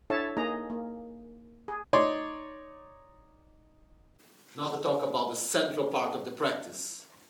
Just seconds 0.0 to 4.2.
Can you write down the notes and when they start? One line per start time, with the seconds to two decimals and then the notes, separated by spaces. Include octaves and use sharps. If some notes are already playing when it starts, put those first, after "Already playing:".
0.10 D4 E4 A4 C#5 E5 A5
0.37 A#3 D#4 G#4 D#5 A#5
0.70 A#3
1.68 G#4
1.93 D#4 C#5 D5 C6 D6